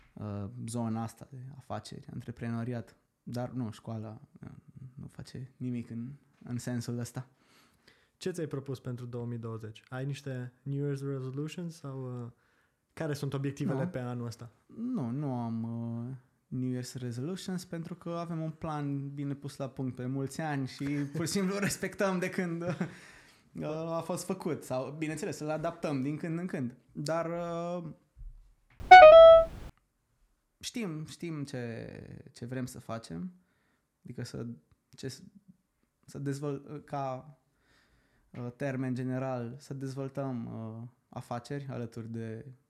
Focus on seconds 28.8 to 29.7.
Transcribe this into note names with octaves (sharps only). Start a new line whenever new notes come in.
F#5
D#5
E5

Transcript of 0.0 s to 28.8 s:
zona asta de afaceri, antreprenoriat. Dar nu, școala nu face nimic în, în sensul ăsta. Ce ți-ai propus pentru 2020? Ai niște New Year's resolutions sau uh, care sunt obiectivele no. pe anul ăsta? Nu, nu am uh, New Year's resolutions pentru că avem un plan bine pus la punct pe mulți ani și pur și simplu respectăm de când uh, a fost făcut. Sau, bineînțeles, să-l adaptăm din când în când. Dar uh,